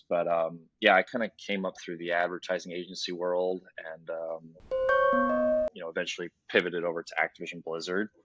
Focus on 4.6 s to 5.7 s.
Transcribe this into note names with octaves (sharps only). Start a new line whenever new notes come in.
C5
C#5 C#6 G6
B3
D#5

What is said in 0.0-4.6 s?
But um, yeah, I kind of came up through the advertising agency world, and um,